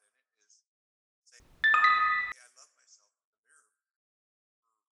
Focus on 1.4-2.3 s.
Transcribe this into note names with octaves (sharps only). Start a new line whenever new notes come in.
A6
D#6
B6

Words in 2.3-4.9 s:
I love myself in the mirror for